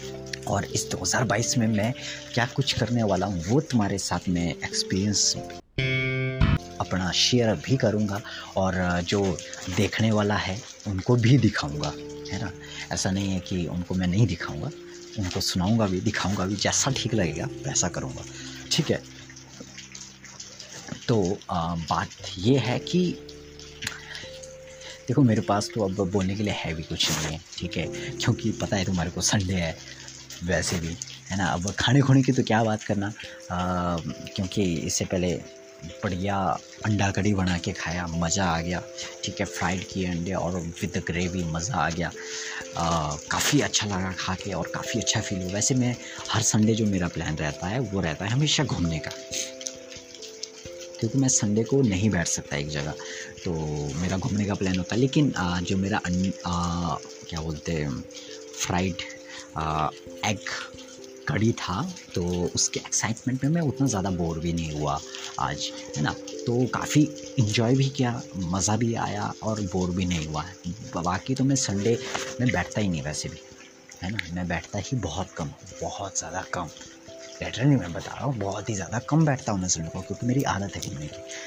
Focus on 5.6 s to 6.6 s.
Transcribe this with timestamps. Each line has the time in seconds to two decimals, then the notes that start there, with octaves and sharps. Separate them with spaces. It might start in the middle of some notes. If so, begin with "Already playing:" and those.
5.78 C3
6.41 G1 D#2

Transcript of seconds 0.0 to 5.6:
और इस 2022 में मैं क्या कुछ करने वाला हूँ, वो तुम्हारे साथ में एक्सपीरियंस